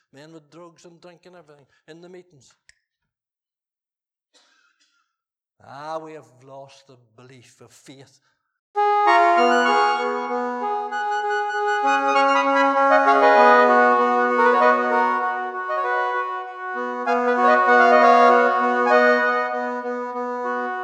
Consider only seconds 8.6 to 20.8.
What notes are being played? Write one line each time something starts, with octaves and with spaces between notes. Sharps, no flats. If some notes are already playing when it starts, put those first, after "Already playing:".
G#4
F4 A#5 C#6
B3 F6
F#6
G#4 C#6 F6
B3
B3
G#4
G#4 F#6
F#6
G#4
F#6
G#4 F#6
F#6
C#4 D#6 F#6
D#6
C#4 C#6 F6
F6
B5 D#6
C#4
G#5 B5
C#4
D#5 F#5
G#4 C#5 F5
B4 D#5
B3
F#4
B3
F#4
A#4
B4
C#5
B3 B4 D#5
F#4 A#4
F#4
F#4
D#5
C#5
F#4 B4
F#4
F#4
B3
B3 F5 G#5
B4
F#4
C#5
B4 D#5
B3 F#5
F5
D#5
B3 C#5 F5
F#4
B3
G#5
B3 D#5 F#5
B3
B3
B3
B3
F#4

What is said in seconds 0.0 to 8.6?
Men with drugs and drinking everything in the meetings. Ah, we have lost the belief of faith